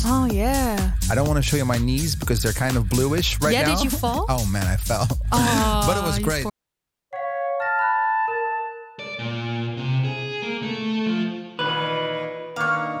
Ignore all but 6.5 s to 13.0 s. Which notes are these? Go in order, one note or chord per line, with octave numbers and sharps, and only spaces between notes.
C#5 F5 F#5
A5 F6 A#6
B5 F#6
A#4 A5
D5
A#2
C3
G#4
A#3
A3
F3
A#2 D#3 E3 B4
D#3 A#3 D4 F5 C#6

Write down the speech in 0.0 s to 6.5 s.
Oh yeah. I don't want to show you my knees because they're kind of bluish right yeah, now. Yeah, did you fall? Oh man, I fell. Oh, but it was great though.